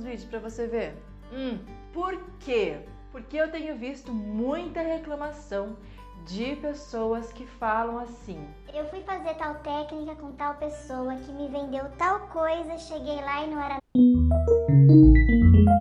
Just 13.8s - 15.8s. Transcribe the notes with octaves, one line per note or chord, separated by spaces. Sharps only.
B3
D#2
E5
A#4
C#3
D#4
A1
B6
A#3
F2
G#3
F5